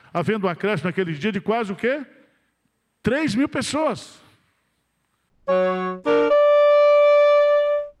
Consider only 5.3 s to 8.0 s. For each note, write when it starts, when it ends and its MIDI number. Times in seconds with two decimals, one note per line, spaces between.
5.49 5.92 54
5.49 5.92 73
6.06 6.27 62
6.06 6.27 70
6.30 7.83 74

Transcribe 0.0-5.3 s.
havendo um acréscimo naquele dia de quase o quê? 3 mil pessoas.